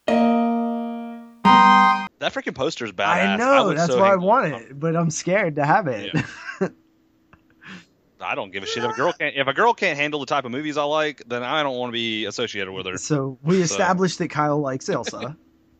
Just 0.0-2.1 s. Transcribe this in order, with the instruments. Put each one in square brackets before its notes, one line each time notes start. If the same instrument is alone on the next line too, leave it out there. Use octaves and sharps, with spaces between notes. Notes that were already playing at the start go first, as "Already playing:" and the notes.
[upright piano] A#3 [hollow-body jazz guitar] D#5
[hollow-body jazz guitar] G3 B3 [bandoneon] G5 C6 D#6 [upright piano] A#5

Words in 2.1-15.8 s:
That freaking poster's badass. I know, would that's so why I hang- want it, but I'm scared to have it. Yeah. I don't give a shit if a girl can't if a girl can't handle the type of movies I like, then I don't want to be associated with her. so we So- established that Kyle likes Ilsa.